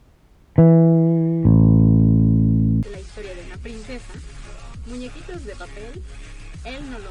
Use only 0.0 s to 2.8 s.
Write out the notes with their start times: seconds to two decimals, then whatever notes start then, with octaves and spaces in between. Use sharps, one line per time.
0.58 E3
1.45 A1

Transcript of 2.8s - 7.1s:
la historia de una princesa, Muñequitos de papel, Él no lo